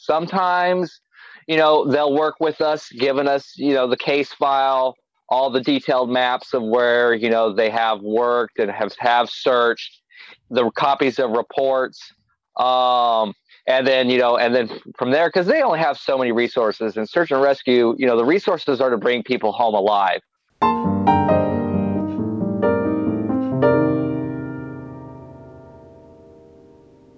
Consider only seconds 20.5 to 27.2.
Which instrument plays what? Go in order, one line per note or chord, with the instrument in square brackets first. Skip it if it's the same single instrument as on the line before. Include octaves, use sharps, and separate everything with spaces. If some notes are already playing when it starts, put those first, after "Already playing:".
[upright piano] A#3 A5 C6
G2
D3 G5 A#5
G3 C5 D#5
A#3
G2
D#4
A2
G3
C4 A#4 D5
D#4
A2
C4
C3
A#4 D5
D#3